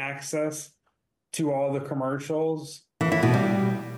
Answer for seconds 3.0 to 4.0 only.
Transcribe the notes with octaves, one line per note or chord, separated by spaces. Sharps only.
E3
E4
B2
G3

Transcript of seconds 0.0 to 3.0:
access to all the commercials